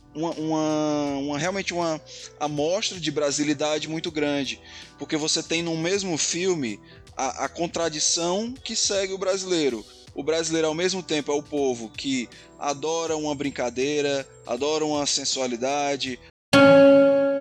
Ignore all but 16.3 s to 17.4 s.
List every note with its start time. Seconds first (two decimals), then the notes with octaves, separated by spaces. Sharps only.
16.53 C#4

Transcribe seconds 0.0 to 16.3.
uma, uma, uma, realmente uma amostra de brasilidade muito grande, porque você tem no mesmo filme a, a contradição que segue o brasileiro. O brasileiro, ao mesmo tempo, é o povo que adora uma brincadeira, adora uma sensualidade,